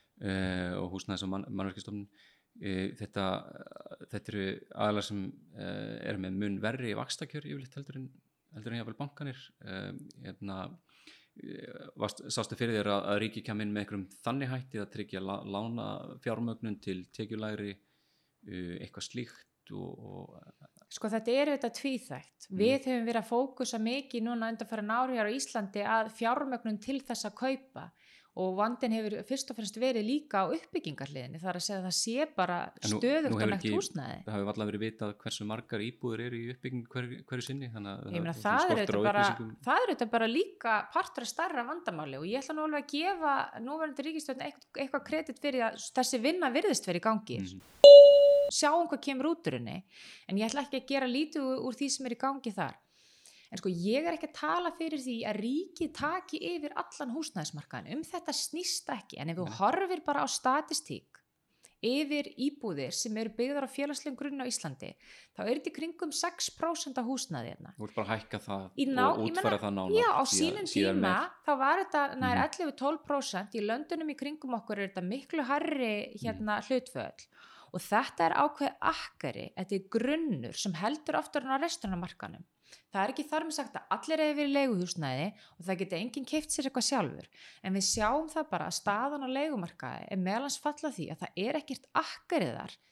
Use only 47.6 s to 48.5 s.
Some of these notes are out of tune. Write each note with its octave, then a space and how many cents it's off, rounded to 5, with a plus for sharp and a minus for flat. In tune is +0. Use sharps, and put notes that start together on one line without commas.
C#5 +45